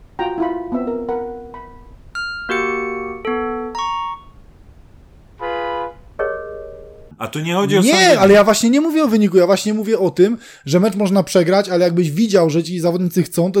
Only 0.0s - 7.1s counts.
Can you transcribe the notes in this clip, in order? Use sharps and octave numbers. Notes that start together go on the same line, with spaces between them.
F4 F#4 G5 A#5
E4 F4 B5
B3 C4 E5
A#4
A#4 F#5 B5
B5
F6
A#3 F#4 G4 C#7
B3 A4
A#5 C#6
F4 G#4 B4 B5
G4 G#4 A#4 C#5 D#5